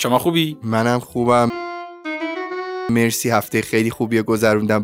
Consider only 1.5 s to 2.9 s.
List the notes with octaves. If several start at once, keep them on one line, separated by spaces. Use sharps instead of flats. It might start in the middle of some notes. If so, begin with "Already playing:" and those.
Already playing: F4
D#4
E4
F#4
F#4